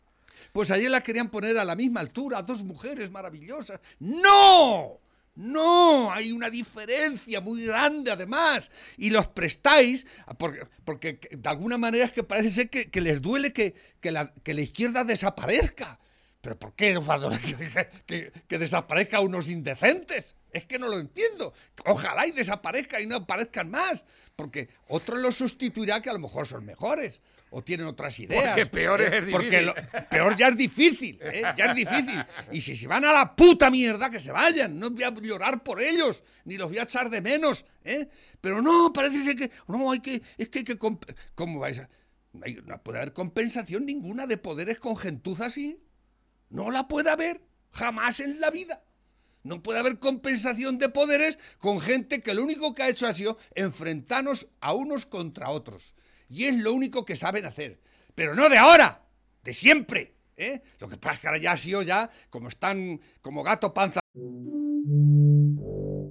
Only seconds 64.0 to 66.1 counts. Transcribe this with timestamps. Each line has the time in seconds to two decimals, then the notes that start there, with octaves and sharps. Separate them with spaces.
64.15 B2
64.46 D4
64.85 D3
65.57 G1